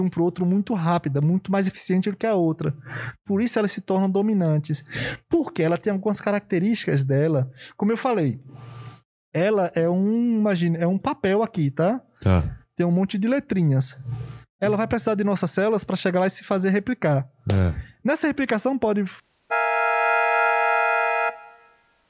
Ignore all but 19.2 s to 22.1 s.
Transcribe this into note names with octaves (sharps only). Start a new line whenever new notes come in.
A#4 E5 F5 G#5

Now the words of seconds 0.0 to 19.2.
um para o outro muito rápida, muito mais eficiente do que a outra. Por isso elas se tornam dominantes. Porque ela tem algumas características dela. Como eu falei, ela é um, imagine, é um papel aqui, tá? Tá. Tem um monte de letrinhas. Ela vai precisar de nossas células para chegar lá e se fazer replicar. É. Nessa replicação pode,